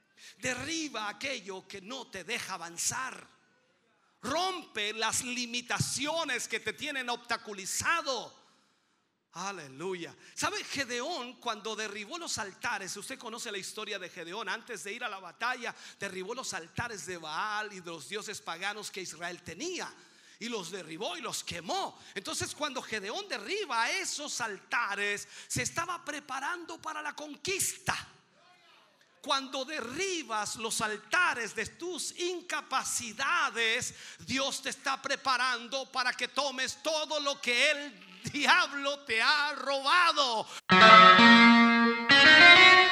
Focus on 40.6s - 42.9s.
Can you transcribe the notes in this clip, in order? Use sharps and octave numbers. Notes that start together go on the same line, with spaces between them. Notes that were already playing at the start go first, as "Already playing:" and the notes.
F#3
A3
F#3
A#3
C#4
D#4
F4
F#4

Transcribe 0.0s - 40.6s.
Derriba aquello que no te deja avanzar. Rompe las limitaciones que te tienen obstaculizado. Aleluya. ¿Sabe Gedeón cuando derribó los altares? Usted conoce la historia de Gedeón. Antes de ir a la batalla, derribó los altares de Baal y de los dioses paganos que Israel tenía. Y los derribó y los quemó. Entonces cuando Gedeón derriba esos altares, se estaba preparando para la conquista. Cuando derribas los altares de tus incapacidades, Dios te está preparando para que tomes todo lo que Él diablo te ha robado.